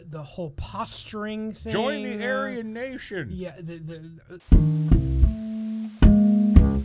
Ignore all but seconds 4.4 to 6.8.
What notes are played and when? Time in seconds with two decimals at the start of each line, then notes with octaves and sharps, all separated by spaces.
4.52 D#3 D4
4.91 C2
5.22 A3
6.02 G#3 A#3
6.56 C#2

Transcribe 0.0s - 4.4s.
the whole posturing thing. Join the uh, Aryan Nation. yeah, the the